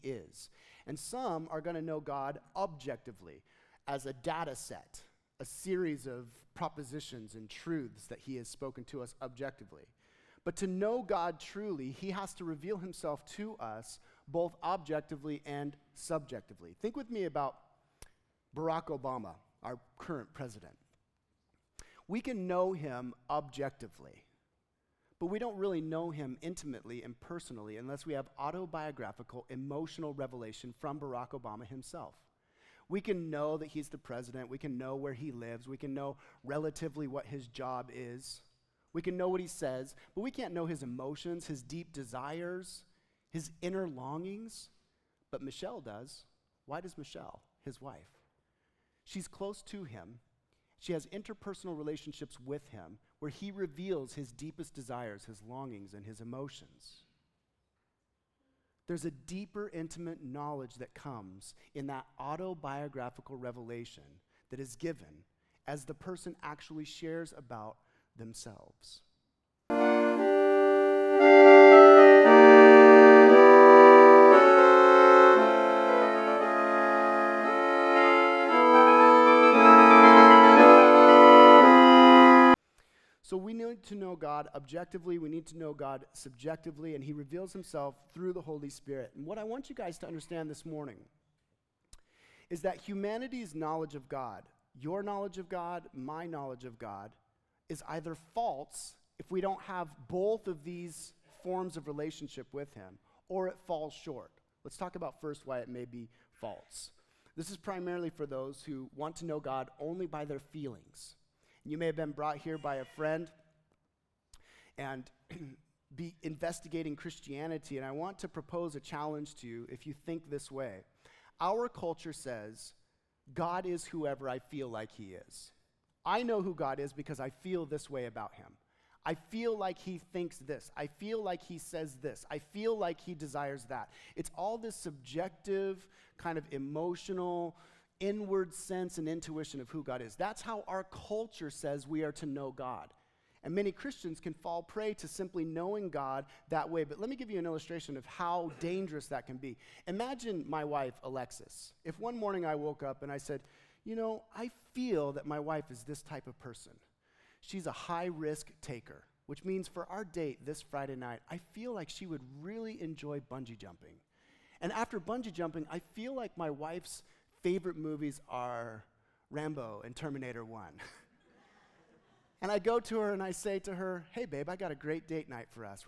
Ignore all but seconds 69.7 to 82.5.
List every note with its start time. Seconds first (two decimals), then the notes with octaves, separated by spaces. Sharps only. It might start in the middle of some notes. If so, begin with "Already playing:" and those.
Already playing: A#3 D4 F4
69.80 F#5
70.15 D4 G4
71.19 D4 G4 F5
71.45 F5
71.71 E5
71.96 D#5
72.23 A#3 D#4 G4 D5
73.27 B3 E4 G4 D5
74.31 C#4 F#4 A4 C#5
74.46 C#5
74.57 C5
75.35 A3 C#4 F4 A4
75.87 B4
76.00 D#5
76.13 C#5
76.26 D5
76.39 A3 C#4 F4 G#4 D#5
77.43 C#4 F4 A4
77.95 F5
78.47 B3 E4 A4 F5
78.74 G5
78.86 G#5
78.99 A5
79.26 D6
79.42 E6
79.51 A#3 C#4 E4 A4 D#6
79.64 E6
79.78 D#6
79.90 D6
80.03 C6
80.16 C6
80.30 B5
80.43 A5
80.55 B3 D4 F4 A4 G#5
80.68 G#5
80.77 G5
80.81 F#5
80.94 F#5
81.08 B5
81.59 C4 F4 G#4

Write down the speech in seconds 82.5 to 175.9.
So we need to know God objectively, we need to know God subjectively, and He reveals Himself through the Holy Spirit. And what I want you guys to understand this morning is that humanity's knowledge of God, your knowledge of God, my knowledge of God, is either false if we don't have both of these forms of relationship with Him, or it falls short. Let's talk about first why it may be false. This is primarily for those who want to know God only by their feelings. You may have been brought here by a friend and be investigating Christianity, and I want to propose a challenge to you if you think this way. Our culture says, God is whoever I feel like he is. I know who God is because I feel this way about him. I feel like he thinks this. I feel like he says this. I feel like he desires that. It's all this subjective, kind of emotional, inward sense and intuition of who God is. That's how our culture says we are to know God. And many Christians can fall prey to simply knowing God that way. But let me give you an illustration of how dangerous that can be. Imagine my wife, Alexis. If one morning I woke up and I said, You know, I feel that my wife is this type of person. She's a high risk taker, which means for our date this Friday night, I feel like she would really enjoy bungee jumping. And after bungee jumping, I feel like my wife's favorite movies are Rambo and Terminator 1. And I go to her and I say to her, Hey, babe, I got a great date night for us.